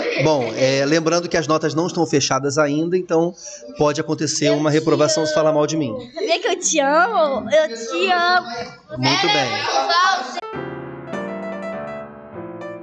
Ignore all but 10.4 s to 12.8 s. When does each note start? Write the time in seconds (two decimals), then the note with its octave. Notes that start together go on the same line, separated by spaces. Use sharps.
10.42 A4
10.52 E1 E2 C#3 F3 G4
11.07 E5
11.13 G1 G2 F3 A#3 D5
11.28 E5
11.42 E5
11.52 D5
11.62 E5
11.72 E1 D2 D3 A3 D5
11.87 E5
12.32 A#1 A2 F3
12.61 D5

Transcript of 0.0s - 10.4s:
ele. Bom, é, lembrando que as notas não estão fechadas ainda, então pode acontecer uma reprovação se falar mal de mim. Sabia que eu te amo? Eu te amo. Muito bem. Você